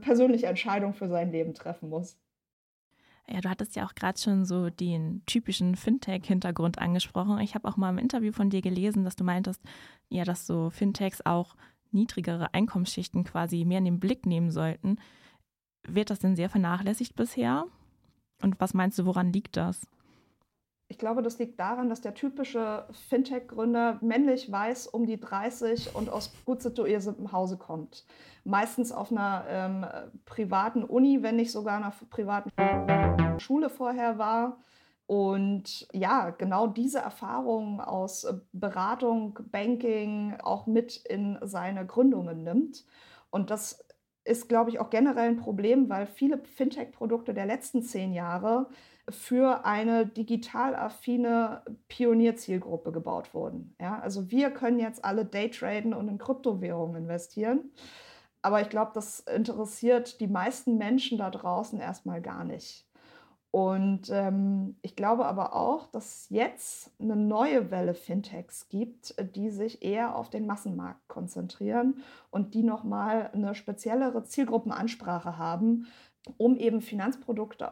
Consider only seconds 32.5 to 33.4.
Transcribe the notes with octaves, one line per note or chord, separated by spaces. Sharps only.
F#3 G3
F#2
E3 G3
F2
E3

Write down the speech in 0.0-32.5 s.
persönliche Entscheidung für sein Leben treffen muss. Ja, du hattest ja auch gerade schon so den typischen Fintech-Hintergrund angesprochen. Ich habe auch mal im Interview von dir gelesen, dass du meintest, ja, dass so Fintechs auch niedrigere Einkommensschichten quasi mehr in den Blick nehmen sollten. Wird das denn sehr vernachlässigt bisher? Und was meinst du, woran liegt das? Ich glaube, das liegt daran, dass der typische Fintech-Gründer männlich weiß um die 30 und aus gut situiertem Hause kommt. Meistens auf einer ähm, privaten Uni, wenn nicht sogar einer privaten